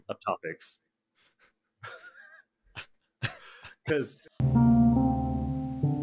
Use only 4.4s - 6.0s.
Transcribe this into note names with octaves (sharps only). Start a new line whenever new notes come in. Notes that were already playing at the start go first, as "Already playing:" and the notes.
Already playing: D2 C3
A#3
C4
D3